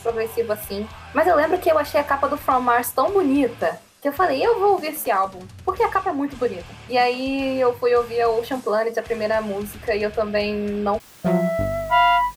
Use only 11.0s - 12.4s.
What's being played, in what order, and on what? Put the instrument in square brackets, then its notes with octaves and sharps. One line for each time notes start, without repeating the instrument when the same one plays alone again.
[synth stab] F3 F#3 [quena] E5
[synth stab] G1
[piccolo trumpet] F5 [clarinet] B5